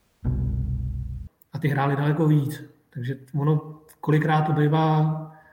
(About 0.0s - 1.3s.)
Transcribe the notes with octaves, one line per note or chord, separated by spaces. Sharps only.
F#1 C2 B2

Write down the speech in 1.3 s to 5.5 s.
a ty hráli daleko víc. Takže ono kolikrát to bývá,